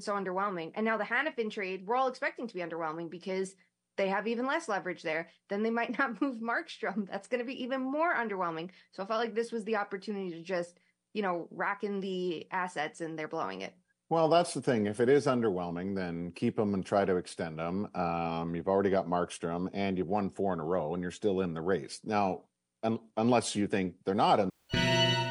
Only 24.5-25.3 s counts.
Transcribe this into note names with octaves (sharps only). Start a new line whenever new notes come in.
B2 F3 E5 A#5 F#6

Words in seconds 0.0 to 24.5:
so underwhelming. And now the Hanifin trade, we're all expecting to be underwhelming because they have even less leverage there. Then they might not move Markstrom. That's going to be even more underwhelming. So I felt like this was the opportunity to just, you know, rack in the assets and they're blowing it. Well, that's the thing. If it is underwhelming, then keep them and try to extend them. Um, you've already got Markstrom and you've won four in a row and you're still in the race. Now, un- unless you think they're not in